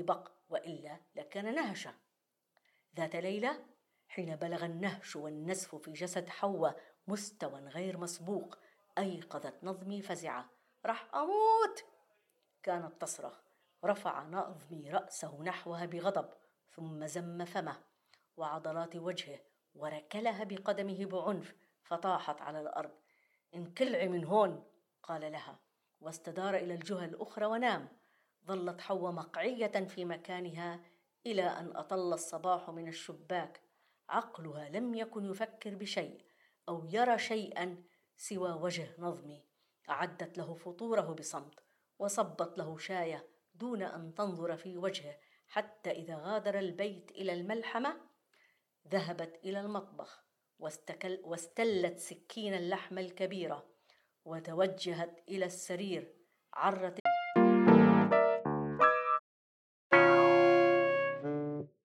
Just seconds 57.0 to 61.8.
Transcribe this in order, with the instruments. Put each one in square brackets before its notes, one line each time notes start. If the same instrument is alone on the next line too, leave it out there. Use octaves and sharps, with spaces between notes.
[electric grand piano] F5
G3 A#3 F4
A1 E3 G3 A#3 A4
A#4 D5 E5
D2
B4 D#5 D6 E6 G#6
[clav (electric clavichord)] B2 D#3 C#4 [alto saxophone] F4 [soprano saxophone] C#5
[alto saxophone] D3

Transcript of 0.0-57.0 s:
بق وإلا لكان نهشا ذات ليلة حين بلغ النهش والنسف في جسد حواء مستوى غير مسبوق أيقظت نظمي فزعة راح أموت! كانت تصرخ. رفع نظمي رأسه نحوها بغضب ثم زم فمه وعضلات وجهه وركلها بقدمه بعنف فطاحت على الأرض. انقلعي من هون! قال لها واستدار إلى الجهة الأخرى ونام. ظلت حواء مقعية في مكانها إلى أن أطل الصباح من الشباك. عقلها لم يكن يفكر بشيء أو يرى شيئا سوى وجه نظمي. أعدت له فطوره بصمت وصبت له شاية دون أن تنظر في وجهه حتى إذا غادر البيت إلى الملحمة ذهبت إلى المطبخ واستكل واستلت سكين اللحم الكبيرة وتوجهت إلى السرير عرت